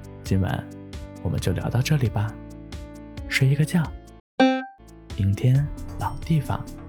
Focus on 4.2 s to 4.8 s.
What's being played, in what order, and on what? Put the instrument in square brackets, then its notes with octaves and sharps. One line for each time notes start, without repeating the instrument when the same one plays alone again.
[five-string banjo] C4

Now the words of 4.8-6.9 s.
明天老地方，